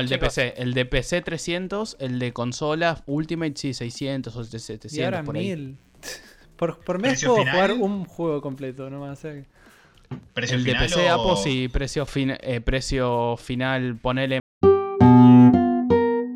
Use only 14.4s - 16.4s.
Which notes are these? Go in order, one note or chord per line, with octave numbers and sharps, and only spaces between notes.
G4
B2
F4
A#4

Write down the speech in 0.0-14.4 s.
el de chicos. PC. El de PC 300, el de consola Ultimate sí 600 o 700 Y ahora por ahí. 1000. Por, por mes ¿Precio puedo final? jugar un juego completo nomás. ¿eh? ¿Precio El de PC o- Apo sí, precio, fin- eh, precio final, ponele